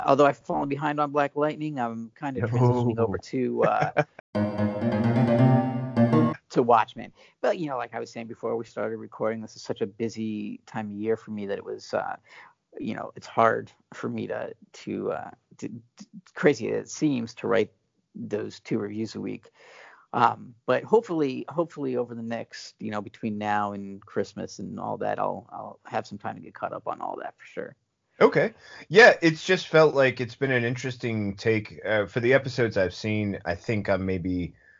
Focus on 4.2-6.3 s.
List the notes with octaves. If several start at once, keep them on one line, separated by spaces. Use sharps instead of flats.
G#2
G#2
A#2
G#2
A#2
C3
A#2
C3
A#2
D#3